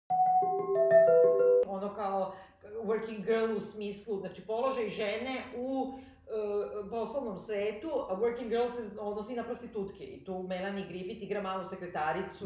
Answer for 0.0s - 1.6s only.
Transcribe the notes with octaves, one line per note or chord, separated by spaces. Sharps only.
F#5
F#5
G4
G4
E5
E5
B4
G4
B4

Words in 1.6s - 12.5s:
ono kao Working Girl u smislu, znači, položaj žene u uh, poslovnom svetu, a Working Girl se odnosi na prostitutke. I tu Melanie Griffith igra malu sekretaricu